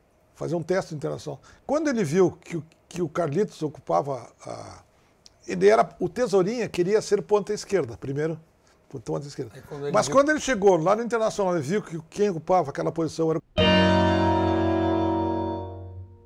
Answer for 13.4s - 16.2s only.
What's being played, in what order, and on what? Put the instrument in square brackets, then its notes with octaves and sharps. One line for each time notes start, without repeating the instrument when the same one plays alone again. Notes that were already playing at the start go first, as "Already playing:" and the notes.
[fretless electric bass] F#2 [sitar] A#2 [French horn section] F#3 A#3 E4 [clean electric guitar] A#4 D#5